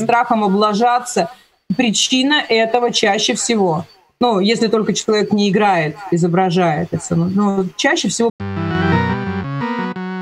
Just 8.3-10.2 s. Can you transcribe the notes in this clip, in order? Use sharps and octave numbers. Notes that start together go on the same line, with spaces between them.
G2
E3
F#2 F#4
G4
B2 A#4
G3
F#2
C#3
A#3 B3
F#3
F#3